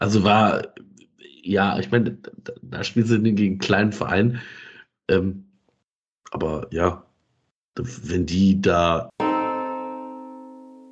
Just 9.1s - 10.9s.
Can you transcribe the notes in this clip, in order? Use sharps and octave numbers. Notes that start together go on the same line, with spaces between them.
C4 D#4 A4